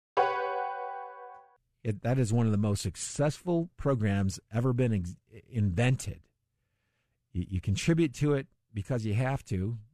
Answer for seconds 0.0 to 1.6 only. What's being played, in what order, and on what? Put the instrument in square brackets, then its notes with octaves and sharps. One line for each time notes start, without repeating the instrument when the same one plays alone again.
[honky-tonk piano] G4 B4 C#5 F#5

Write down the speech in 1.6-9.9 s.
it, that is one of the most successful programs ever been ex- invented. You, you, contribute to it because you have to.